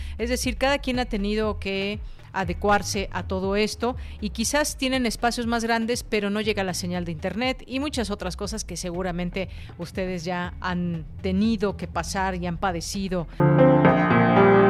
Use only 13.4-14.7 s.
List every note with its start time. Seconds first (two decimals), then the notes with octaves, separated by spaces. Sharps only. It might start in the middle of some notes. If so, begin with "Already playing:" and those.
Already playing: D2 D3 F3
13.58 C4
13.85 A#1
14.10 A#2
14.36 G3